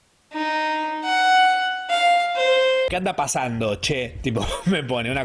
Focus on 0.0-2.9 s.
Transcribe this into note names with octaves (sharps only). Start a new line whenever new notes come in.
D#4
F#5
F5
C5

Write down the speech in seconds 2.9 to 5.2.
qué anda pasando, che? Tipo, me pone una